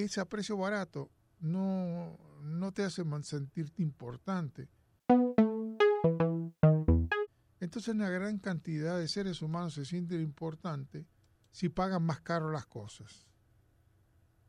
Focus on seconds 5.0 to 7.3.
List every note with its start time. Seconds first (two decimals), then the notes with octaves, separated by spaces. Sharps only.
5.10 B3
5.38 A3
5.80 G#4
6.04 E3
6.20 E3
6.63 D#3
6.88 E2
7.12 G#4